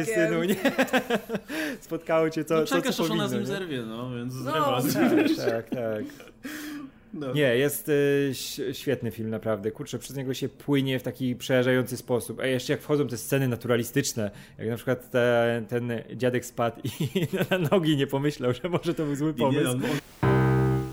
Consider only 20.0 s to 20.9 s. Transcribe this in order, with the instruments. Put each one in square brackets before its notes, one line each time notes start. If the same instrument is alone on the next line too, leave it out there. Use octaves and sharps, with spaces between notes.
[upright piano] C2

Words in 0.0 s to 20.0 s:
synu, nie? Spotkało cię co, no, co, co powinno, z nim zerwie, no, więc no, tak, tak, tak. No. Nie, jest y, świetny film, naprawdę. Kurczę, przez niego się płynie w taki przerażający sposób. A jeszcze jak wchodzą te sceny naturalistyczne, jak na przykład te, ten dziadek spadł i na nogi nie pomyślał, że może to był zły pomysł. Nie, nie on,